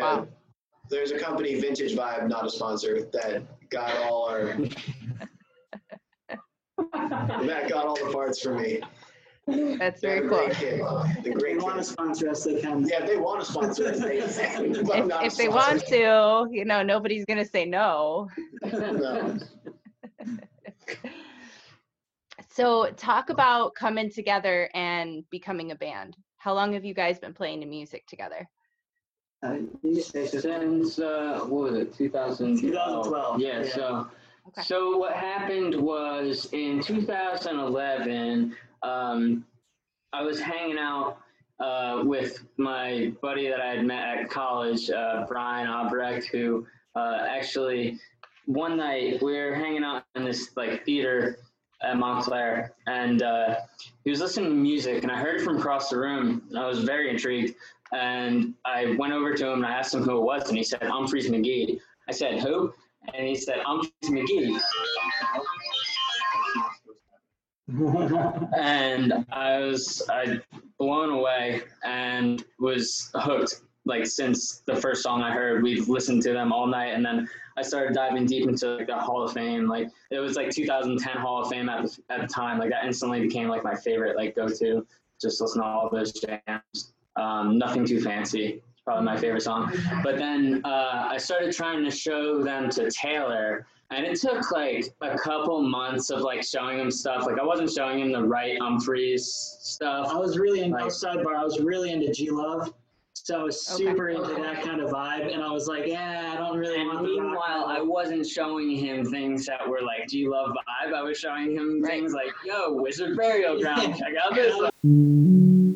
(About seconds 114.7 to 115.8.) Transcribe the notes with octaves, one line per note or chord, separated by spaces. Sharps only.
D3
F#3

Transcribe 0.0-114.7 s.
Wow. There's a company, Vintage Vibe, not a sponsor, that got all our that got all the parts for me. That's very cool. great kid. The If they great want to sponsor us, they can. Yeah, if they want to sponsor us, they can. If, if they want to, you know, nobody's gonna say no. No. So talk about coming together and becoming a band. How long have you guys been playing the music together? Uh, you. Since uh, what was it, 2012? 2012, Yeah. yeah. So, Okay. so what happened was in 2011, um, I was hanging out uh, with my buddy that I had met at college, uh, Brian Albrecht, who uh, actually one night we were hanging out in this like theater at Montclair, and uh, he was listening to music, and I heard from across the room. I was very intrigued, and I went over to him and I asked him who it was, and he said Umphrey's McGee. I said who, and he said Umphrey's McGee, and I was I blown away and was hooked. Like since the first song I heard, we've listened to them all night, and then I started diving deep into like the Hall of Fame. Like it was like 2010 Hall of Fame at the, at the time. Like that instantly became like my favorite like go to. Just listen to all those jams. Um, nothing too fancy. Probably my favorite song. But then uh, I started trying to show them to Taylor, and it took like a couple months of like showing him stuff. Like I wasn't showing him the right Umphrey's stuff. I was really in Like- sidebar. I was really into G Love, so I was Okay. super into that kind of vibe. And I was like, yeah, I don't really And want the rock meanwhile, I wasn't showing him things that were like do you Love vibe. I was showing him things like, yo, Wizard Burial Ground, check out this song.